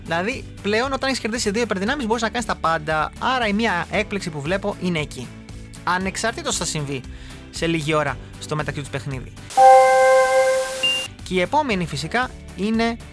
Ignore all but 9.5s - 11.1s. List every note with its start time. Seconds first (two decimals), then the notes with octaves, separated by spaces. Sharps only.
9.57 C5 G5
10.83 F7